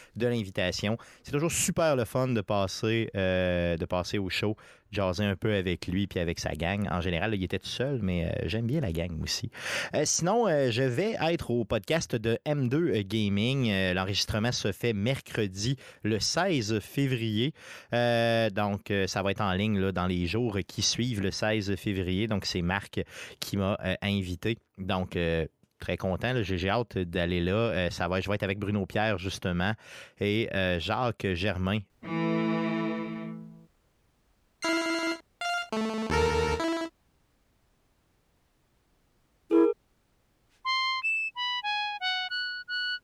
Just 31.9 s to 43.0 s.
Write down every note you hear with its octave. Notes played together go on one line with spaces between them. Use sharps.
E3 A3
E4 F6 C7
F5 F6
A3
D#2 A4 A#4
E4
E4 G#4 A#4
C6
E7
B5
G#5
F#5
F#6
F#6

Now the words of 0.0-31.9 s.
de l'invitation. C'est toujours super le fun de passer, euh, de passer au show, jaser un peu avec lui puis avec sa gang. En général, il était tout seul, mais euh, j'aime bien la gang aussi. Euh, sinon, je vais être au podcast de M2 Gaming. L'enregistrement se fait mercredi, le 16 février. donc, ça va être en ligne là, dans les jours qui suivent le 16 février. Donc, c'est Marc qui m'a invité. Donc, très content. J'ai hâte d'aller là. Euh, ça va, je vais être avec Bruno Pierre, justement, et euh, Jacques Germain.